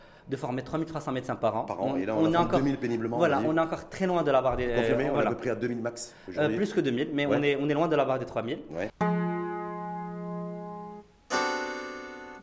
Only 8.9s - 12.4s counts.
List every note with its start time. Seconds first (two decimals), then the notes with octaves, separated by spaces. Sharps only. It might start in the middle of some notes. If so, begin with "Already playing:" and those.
9.01 F3 G#3
11.31 B3 C4 D4 F#4 G4 A4